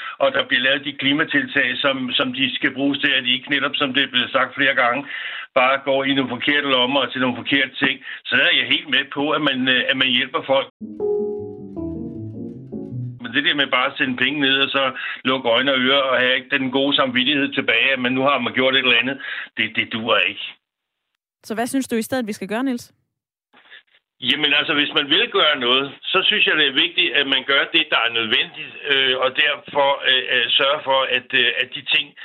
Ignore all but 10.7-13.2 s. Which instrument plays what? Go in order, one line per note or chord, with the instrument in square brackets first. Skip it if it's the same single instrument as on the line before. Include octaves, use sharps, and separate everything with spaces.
[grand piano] A3 C4 D#4
[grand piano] F#3 [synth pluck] F#4 G#4
[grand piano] A3 D4
G2
D3 G3
[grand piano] E2 [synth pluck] D4 E4
[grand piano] C#3 F3 A#3
A2
F3 A#3 C#4
C3
E3 A3 C#4 F#4
B2